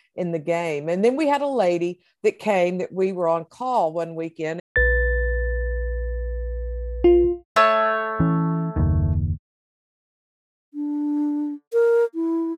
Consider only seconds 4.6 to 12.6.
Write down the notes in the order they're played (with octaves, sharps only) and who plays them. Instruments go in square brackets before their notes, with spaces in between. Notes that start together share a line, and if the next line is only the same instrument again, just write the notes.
[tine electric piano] A#1 B4 A6
[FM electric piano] F4
[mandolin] A3 C#5 A5
[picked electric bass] E3 C#4
F#1 D#2 D#3
[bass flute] D4
A#4
E4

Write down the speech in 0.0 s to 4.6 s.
in the game. And then we had a lady that came that we were on call one weekend